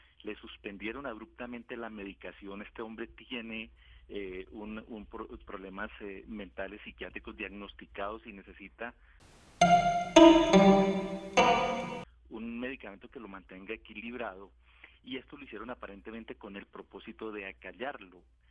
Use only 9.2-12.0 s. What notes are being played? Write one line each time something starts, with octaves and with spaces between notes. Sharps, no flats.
F5
D#4 E4
G3
A#3 B3